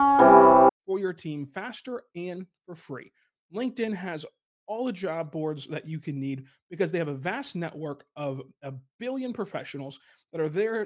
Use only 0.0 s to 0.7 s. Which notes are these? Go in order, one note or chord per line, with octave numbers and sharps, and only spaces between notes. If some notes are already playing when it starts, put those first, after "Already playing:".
Already playing: C#4
C3 E3 G3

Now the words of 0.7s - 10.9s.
for your team faster and for free. LinkedIn has all the job boards that you can need because they have a vast network of a billion professionals that are there.